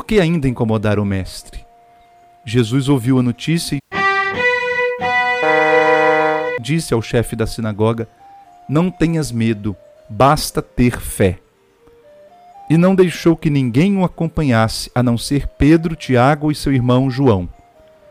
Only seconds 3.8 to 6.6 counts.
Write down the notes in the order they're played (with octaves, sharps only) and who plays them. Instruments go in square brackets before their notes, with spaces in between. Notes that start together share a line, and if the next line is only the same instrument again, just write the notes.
[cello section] G4
B4
[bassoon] B3 [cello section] B4
[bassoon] D#3